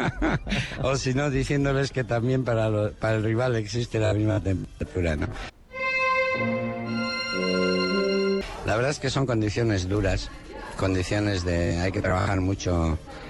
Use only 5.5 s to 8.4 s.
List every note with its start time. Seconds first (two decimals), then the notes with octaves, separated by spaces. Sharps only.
5.75 C5
6.38 A#2
6.90 C5 F6
7.33 F#2
7.91 G3